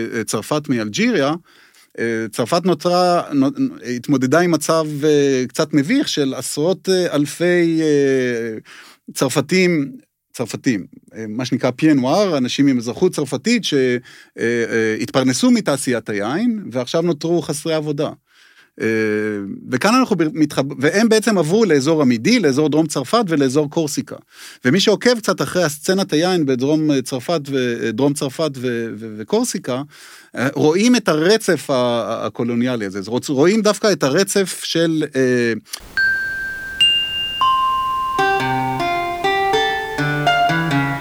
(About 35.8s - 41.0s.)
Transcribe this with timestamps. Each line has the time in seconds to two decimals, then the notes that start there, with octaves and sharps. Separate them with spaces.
35.97 G6
36.81 F7
37.41 C6
38.19 G4
38.40 C3
38.80 F4
39.24 G4
39.53 A4
39.98 D3
40.27 F5
40.49 E3
40.71 C#3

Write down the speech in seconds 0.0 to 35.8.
צרפת מאלג'יריה, צרפת נותרה, נו- התמודדה עם מצב אה, קצת מביך של עשרות אה, אלפי אה, צרפתים, צרפתים, אה, מה שנקרא פיה נואר, אנשים עם אזרחות צרפתית שהתפרנסו מתעשיית היין, ועכשיו נותרו חסרי עבודה. אה, וכאן אנחנו מתחב... והם בעצם עברו לאזור עמידי, לאזור דרום צרפת ולאזור קורסיקה. ומי שעוקב קצת אחרי הסצנת היין בדרום צרפת ודרום צרפת ו... ו... וקורסיקה, אה, רואים את הרצף הקולוניאלי הזה, רואים דווקא את הרצף של, אה,